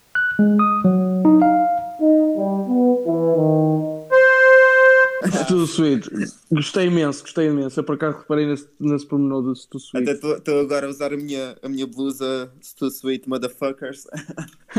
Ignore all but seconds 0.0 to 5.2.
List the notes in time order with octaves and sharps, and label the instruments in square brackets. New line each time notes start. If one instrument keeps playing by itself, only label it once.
[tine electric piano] F#6
G#3
D#6
F#3
D#4
F5
[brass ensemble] D#4
G3
B3
E3
D#3
[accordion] C5